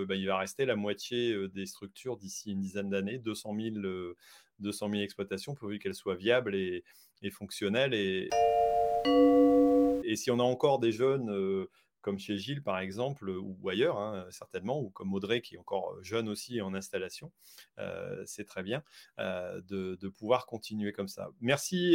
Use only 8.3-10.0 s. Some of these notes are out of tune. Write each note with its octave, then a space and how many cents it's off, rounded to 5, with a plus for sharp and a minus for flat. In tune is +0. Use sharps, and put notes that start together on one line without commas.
A#4 -45 D5 +30 F5 +0
C#4 +40 B4 +0 F5 +0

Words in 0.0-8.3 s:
bah, il va rester la moitié des structures d'ici une dizaine d'années 200 000 200 000 exploitations pourvu qu'elles soient viables et, et fonctionnelles. Et,